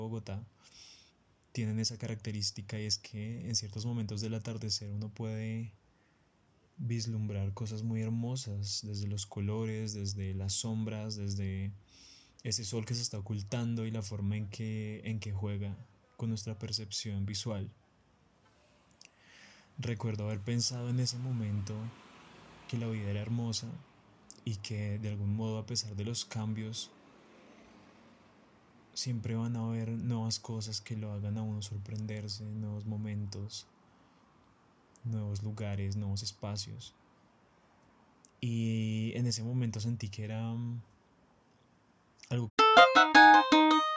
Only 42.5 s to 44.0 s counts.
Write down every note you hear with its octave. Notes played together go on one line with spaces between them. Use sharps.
A4
C5 D#5 F5
D#4 E5 F#5
D#4 F#5 G#5
C5
D#4
D#5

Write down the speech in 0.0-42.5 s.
Bogotá tienen esa característica y es que en ciertos momentos del atardecer uno puede vislumbrar cosas muy hermosas, desde los colores, desde las sombras, desde ese sol que se está ocultando y la forma en que, en que juega con nuestra percepción visual. Recuerdo haber pensado en ese momento que la vida era hermosa y que de algún modo a pesar de los cambios siempre van a haber nuevas cosas que lo hagan a uno sorprenderse, nuevos momentos, nuevos lugares, nuevos espacios. Y en ese momento sentí que era mm, algo